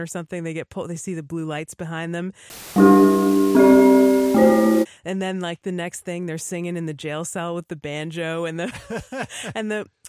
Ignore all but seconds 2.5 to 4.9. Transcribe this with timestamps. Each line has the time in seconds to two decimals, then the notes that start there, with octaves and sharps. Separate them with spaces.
2.76 G3 D4 G4
3.55 C4 G4 D5
4.34 A3 E4 C5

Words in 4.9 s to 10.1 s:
and then like the next thing, they're singing in the jail cell with the banjo and the and the